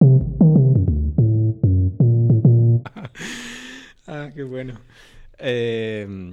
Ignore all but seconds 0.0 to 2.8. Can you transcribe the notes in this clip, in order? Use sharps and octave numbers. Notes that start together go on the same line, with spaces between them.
C3
G#1
D#3
C3
F#2
D2
A2
F#2
A#2
A2
A#2